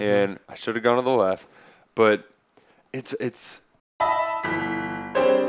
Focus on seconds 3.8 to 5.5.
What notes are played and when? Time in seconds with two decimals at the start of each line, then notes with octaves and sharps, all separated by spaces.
4.00 D#5 E5 A5 B5
4.44 G1 E3 B6
5.15 G3 C4 D4 G#4 C5 C#5